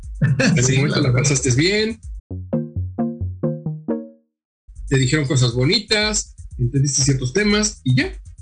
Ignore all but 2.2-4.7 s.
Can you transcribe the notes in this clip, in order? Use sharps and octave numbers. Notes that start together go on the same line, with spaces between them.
F#2
D#3 A#3 F4 C5
F#2
D#3 A#3 F4 C5
F#2
D#3 A#3 F4 C5
D#3
A#3 D#4 A#4 C#5